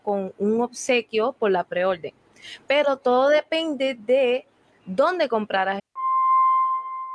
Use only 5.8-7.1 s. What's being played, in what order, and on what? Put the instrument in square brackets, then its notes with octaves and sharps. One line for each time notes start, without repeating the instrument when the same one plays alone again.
[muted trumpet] C6